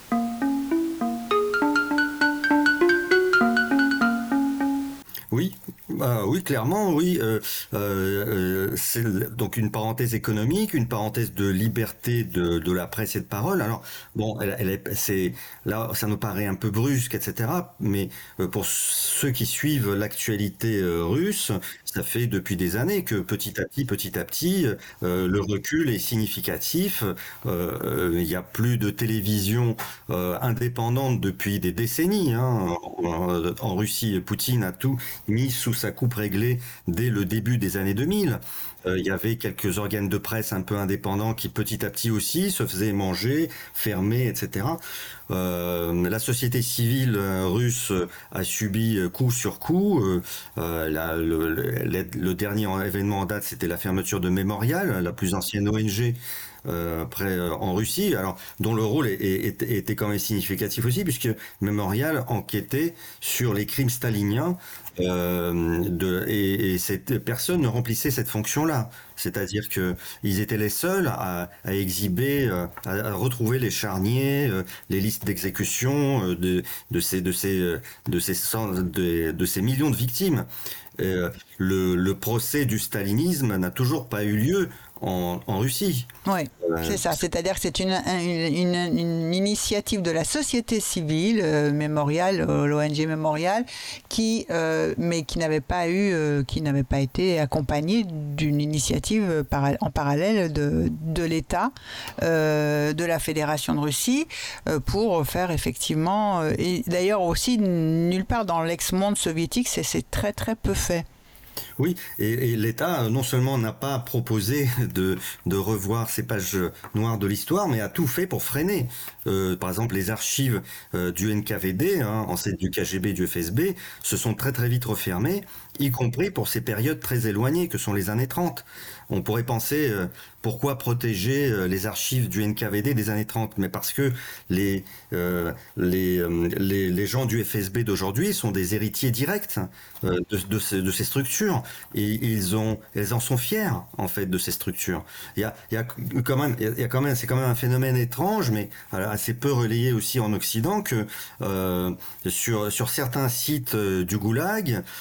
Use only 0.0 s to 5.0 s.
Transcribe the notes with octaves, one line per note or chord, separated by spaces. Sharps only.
A#3
C#4
E4
A#3
G#4 D#6
F6
D4
F6
D4
F#6
D4 F#6
G6
D4
F#6
F4
G6
F#4 F#6
F6
A#3
F#6
C#4
F#6
F#6
A#3 F6
C#4
C#4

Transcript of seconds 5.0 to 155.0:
Oui, bah, oui, clairement, oui. Euh, euh, c'est donc une parenthèse économique, une parenthèse de liberté de, de la presse et de parole. Alors, bon, elle, elle est, c'est là, ça nous paraît un peu brusque, etc. Mais euh, pour ceux qui suivent l'actualité euh, russe, ça fait depuis des années que petit à petit, petit à petit, euh, le recul est significatif. Euh, il n'y a plus de télévision indépendante depuis des décennies. Hein. En Russie, Poutine a tout mis sous sa coupe réglée dès le début des années 2000. Euh, il y avait quelques organes de presse un peu indépendants qui petit à petit aussi se faisaient manger, fermer, etc. Euh, la société civile euh, russe a subi coup sur coup. Le, le, dernier événement en date, c'était la fermeture de Mémorial, la plus ancienne ONG après euh, en Russie, alors dont le rôle était quand même significatif aussi, puisque Mémorial enquêtait sur les crimes staliniens euh, et, et cette personne ne remplissait cette fonction-là. C'est-à-dire que ils étaient les seuls à, à exhiber, à, à, retrouver les charniers, les listes d'exécution de, de, ces de ces de ces de, de ces millions de victimes. Euh, le, le, procès du stalinisme n'a toujours pas eu lieu en, en Russie. Oui, euh, c'est ça. C'est-à-dire que c'est une, une, une, une, initiative de la société civile, euh, Mémorial, euh, l'ONG Mémorial, qui, euh, mais qui n'avait pas eu, euh, qui n'avait pas été accompagnée d'une initiative para en parallèle de, l'État, de la Fédération de Russie, pour faire effectivement, et d'ailleurs aussi nulle part dans l'ex-monde soviétique, c'est très très peu fait. Oui, et, l'État non seulement n'a pas proposé de, revoir ces pages noires de l'histoire, mais a tout fait pour freiner. Euh, par exemple, les archives euh, du NKVD, hein, du KGB, du FSB, se sont très très vite refermées, y compris pour ces périodes très éloignées que sont les années 30. On pourrait penser euh, pourquoi protéger euh, les archives du NKVD des années 30 Mais parce que les, euh, les, les, les, gens du FSB d'aujourd'hui sont des héritiers directs de, de, ces, de, ces, structures et ils, ont, elles en sont fiers en fait de ces structures. Il y a, il y a quand même, il y a quand même, c'est quand même un phénomène étrange, mais assez peu relayé aussi en Occident que sur, sur certains sites du Goulag,